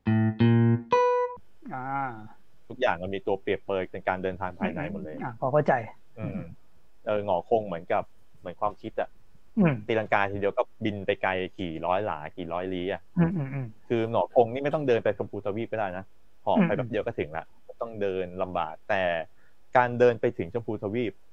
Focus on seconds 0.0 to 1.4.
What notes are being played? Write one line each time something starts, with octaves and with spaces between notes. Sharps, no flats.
A2
A#2
B4